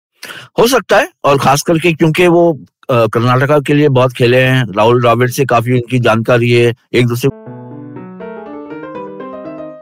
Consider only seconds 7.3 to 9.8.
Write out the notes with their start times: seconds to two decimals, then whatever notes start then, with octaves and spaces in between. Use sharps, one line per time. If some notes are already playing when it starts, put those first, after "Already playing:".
Already playing: A3
7.46 B2
7.71 D3
7.96 F#3
8.20 A3 A#4
8.37 G#4
8.46 D4
8.53 A4
8.66 A4
8.70 D#3 A#4
8.83 C5
8.95 G3 B4
9.07 B4
9.20 C4 C5
9.33 D#5
9.45 D#3 E5
9.58 D#5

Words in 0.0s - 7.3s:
हो सकता है, और खास करके क्योंकि वो कर्नाटका के लिए बहुत खेले हैं, राहुल द्रविड़ से काफ़ी उनकी जानकारी है, एक दूसरे